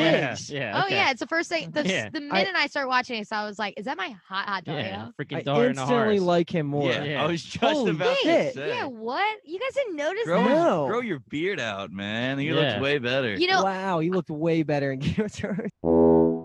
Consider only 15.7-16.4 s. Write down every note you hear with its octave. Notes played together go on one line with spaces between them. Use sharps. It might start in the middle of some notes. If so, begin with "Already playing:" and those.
E2